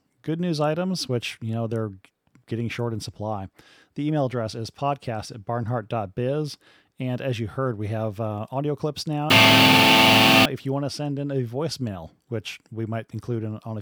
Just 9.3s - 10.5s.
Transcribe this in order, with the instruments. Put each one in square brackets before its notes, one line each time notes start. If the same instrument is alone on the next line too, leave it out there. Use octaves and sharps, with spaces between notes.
[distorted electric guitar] C2 A2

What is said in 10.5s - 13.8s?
If you want to send in a voicemail, which we might include in, on a